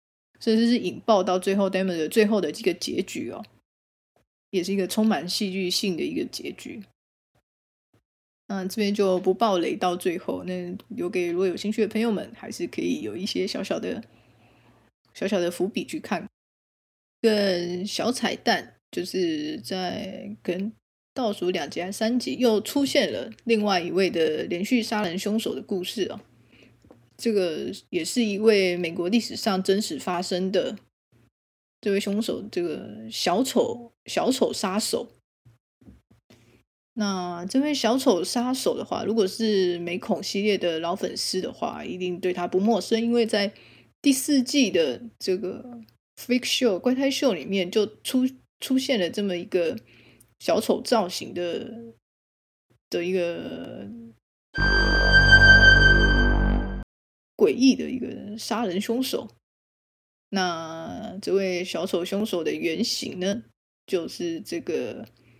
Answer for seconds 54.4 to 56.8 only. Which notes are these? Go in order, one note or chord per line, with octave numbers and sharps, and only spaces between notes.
G1 G6